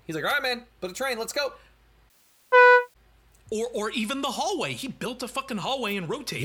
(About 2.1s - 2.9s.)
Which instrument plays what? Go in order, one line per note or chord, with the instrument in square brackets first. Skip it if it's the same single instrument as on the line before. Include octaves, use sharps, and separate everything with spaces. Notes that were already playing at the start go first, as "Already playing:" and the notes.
[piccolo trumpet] B4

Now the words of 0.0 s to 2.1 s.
He's like, "All right, man, put a train, let's go."